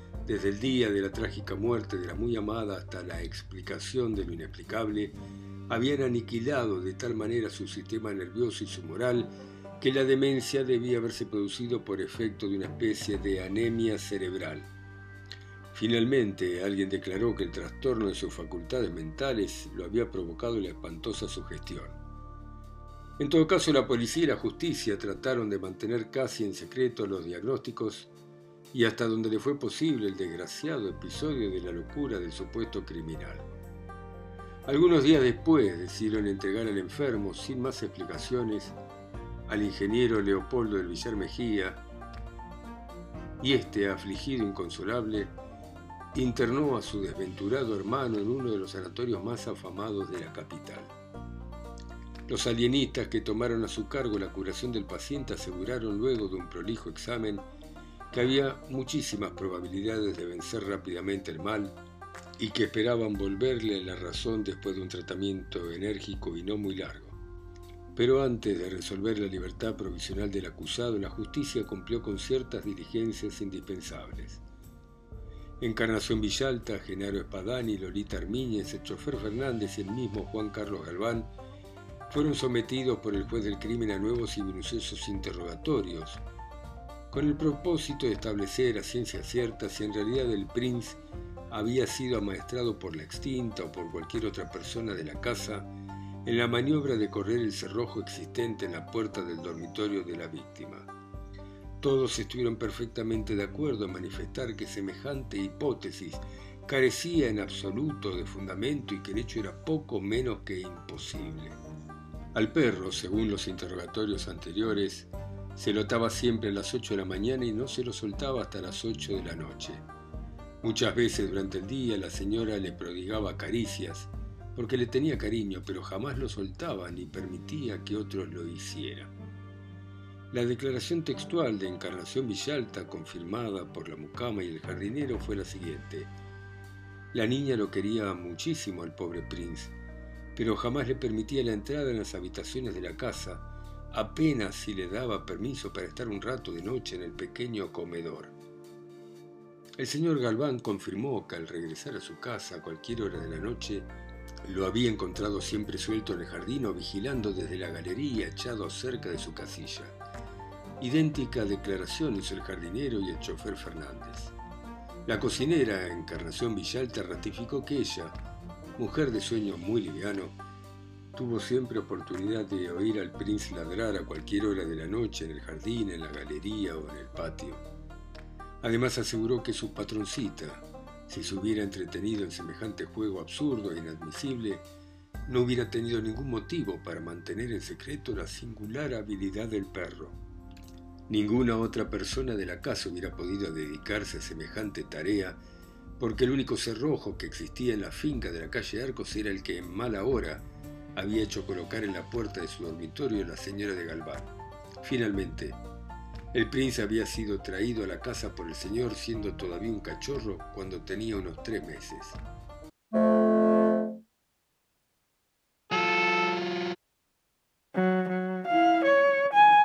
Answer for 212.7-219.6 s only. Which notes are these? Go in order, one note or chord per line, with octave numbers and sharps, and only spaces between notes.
F2 A3
F#3 F4 A4
F#3
F#3
E4 F5
C#5
G#5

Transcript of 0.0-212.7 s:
desde el día de la trágica muerte de la muy amada hasta la explicación de lo inexplicable, habían aniquilado de tal manera su sistema nervioso y su moral que la demencia debía haberse producido por efecto de una especie de anemia cerebral. Finalmente, alguien declaró que el trastorno de sus facultades mentales lo había provocado la espantosa sugestión. En todo caso, la policía y la justicia trataron de mantener casi en secreto los diagnósticos y hasta donde le fue posible el desgraciado episodio de la locura del supuesto criminal. Algunos días después decidieron entregar al enfermo, sin más explicaciones, al ingeniero Leopoldo del Villar Mejía, y este, afligido inconsolable, internó a su desventurado hermano en uno de los sanatorios más afamados de la capital. Los alienistas que tomaron a su cargo la curación del paciente aseguraron luego de un prolijo examen que había muchísimas probabilidades de vencer rápidamente el mal y que esperaban volverle la razón después de un tratamiento enérgico y no muy largo. Pero antes de resolver la libertad provisional del acusado, la justicia cumplió con ciertas diligencias indispensables. Encarnación Villalta, Genaro Espadani, Lolita Armiñez, el chofer Fernández y el mismo Juan Carlos Galván fueron sometidos por el juez del crimen a nuevos y minuciosos interrogatorios, con el propósito de establecer a ciencia cierta si en realidad el Prince había sido amaestrado por la extinta o por cualquier otra persona de la casa en la maniobra de correr el cerrojo existente en la puerta del dormitorio de la víctima. Todos estuvieron perfectamente de acuerdo en manifestar que semejante hipótesis carecía en absoluto de fundamento y que el hecho era poco menos que imposible. Al perro, según los interrogatorios anteriores, se lo ataba siempre a las 8 de la mañana y no se lo soltaba hasta las 8 de la noche. Muchas veces durante el día la señora le prodigaba caricias, porque le tenía cariño, pero jamás lo soltaba ni permitía que otros lo hicieran. La declaración textual de Encarnación Villalta, confirmada por la mucama y el jardinero, fue la siguiente. La niña lo quería muchísimo al pobre Prince, pero jamás le permitía la entrada en las habitaciones de la casa, apenas si le daba permiso para estar un rato de noche en el pequeño comedor. El señor Galván confirmó que al regresar a su casa a cualquier hora de la noche, lo había encontrado siempre suelto en el jardín o vigilando desde la galería echado cerca de su casilla. Idéntica declaración hizo el jardinero y el chofer Fernández. La cocinera, Encarnación Villalta, ratificó que ella, mujer de sueño muy liviano, tuvo siempre oportunidad de oír al príncipe ladrar a cualquier hora de la noche en el jardín, en la galería o en el patio. Además aseguró que su patroncita, si se hubiera entretenido en semejante juego absurdo e inadmisible, no hubiera tenido ningún motivo para mantener en secreto la singular habilidad del perro. Ninguna otra persona de la casa hubiera podido dedicarse a semejante tarea, porque el único cerrojo que existía en la finca de la calle Arcos era el que en mala hora había hecho colocar en la puerta de su dormitorio la señora de Galván. Finalmente, el príncipe había sido traído a la casa por el señor siendo todavía un cachorro cuando tenía unos tres meses.